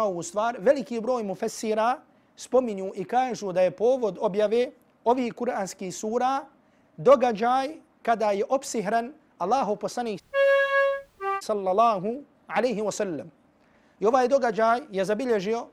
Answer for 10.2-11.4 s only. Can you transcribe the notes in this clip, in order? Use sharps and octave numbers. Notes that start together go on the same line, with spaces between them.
C#5
G4